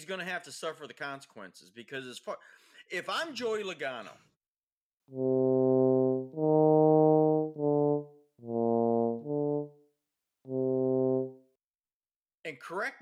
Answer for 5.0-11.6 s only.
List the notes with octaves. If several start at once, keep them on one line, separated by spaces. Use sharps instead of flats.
C3
D#3
D3
A#2
D3
C3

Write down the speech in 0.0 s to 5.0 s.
going to have to suffer the consequences. Because as far, if I'm Joey Logano,